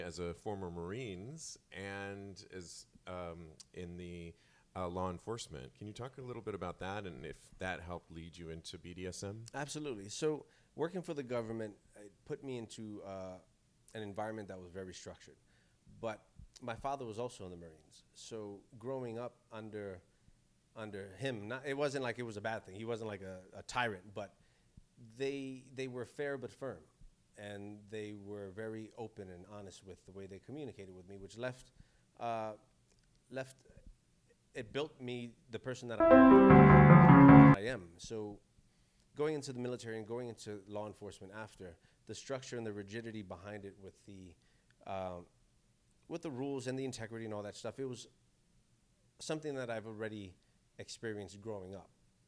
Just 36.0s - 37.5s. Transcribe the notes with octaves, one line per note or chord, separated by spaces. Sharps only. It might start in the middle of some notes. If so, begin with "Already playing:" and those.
Already playing: E4
C4
G3
D2
D2
F3
C#3
D2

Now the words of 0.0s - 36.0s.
as a former Marines and as um, in the uh, law enforcement. Can you talk a little bit about that and if that helped lead you into BDSM? Absolutely. So working for the government put me into uh, an environment that was very structured, but my father was also in the Marines. So growing up under under him. Not, it wasn't like it was a bad thing. He wasn't like a, a tyrant, but they they were fair but firm, and they were very open and honest with the way they communicated with me, which left uh, left it built me the person that